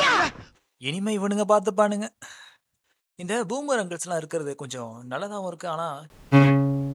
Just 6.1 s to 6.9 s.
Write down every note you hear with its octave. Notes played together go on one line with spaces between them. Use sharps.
C#3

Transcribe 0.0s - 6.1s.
இனிமே இவனுங்க பார்த்துப்பானுங்க இந்த பூமர் அங்கிள்ஸ்லாம் இருக்கிறது கொஞ்சம் நல்லதாகவும் இருக்கு ஆனா